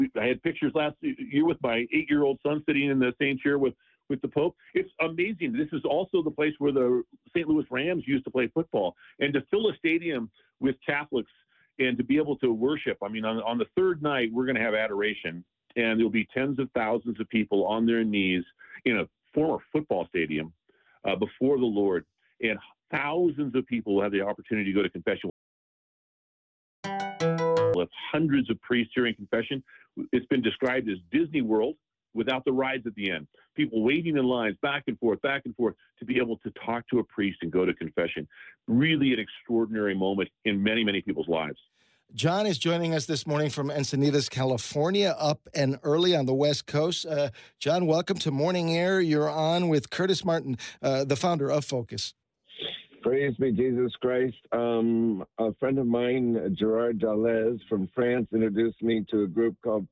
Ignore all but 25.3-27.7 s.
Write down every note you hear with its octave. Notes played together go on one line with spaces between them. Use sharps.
G3
F#5
E3
B4
A2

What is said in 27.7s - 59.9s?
We'll have hundreds of priests hearing confession. It's been described as Disney World without the rides at the end. People waiting in lines back and forth, back and forth to be able to talk to a priest and go to confession. Really an extraordinary moment in many, many people's lives. John is joining us this morning from Encinitas, California, up and early on the West Coast. Uh, John, welcome to Morning Air. You're on with Curtis Martin, uh, the founder of Focus. Praise be Jesus Christ. Um, a friend of mine, Gerard Dalles from France, introduced me to a group called